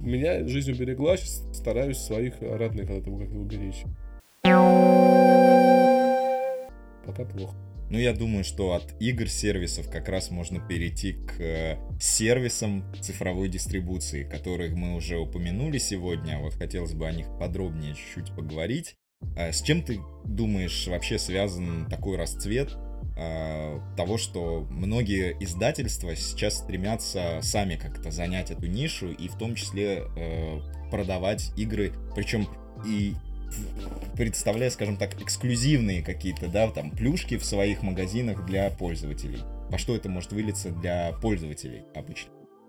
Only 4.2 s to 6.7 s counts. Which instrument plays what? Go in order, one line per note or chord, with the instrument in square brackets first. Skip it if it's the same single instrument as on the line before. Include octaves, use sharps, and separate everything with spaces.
[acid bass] F#3 [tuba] B3 [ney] C5 [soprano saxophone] G5